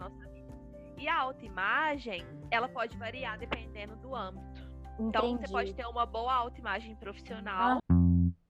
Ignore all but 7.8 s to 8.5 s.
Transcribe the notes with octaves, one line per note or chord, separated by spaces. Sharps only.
F2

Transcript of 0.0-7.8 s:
nossa vida. E a autoimagem, ela pode variar dependendo do âmbito. Entendi. Então você pode ter uma boa autoimagem profissional.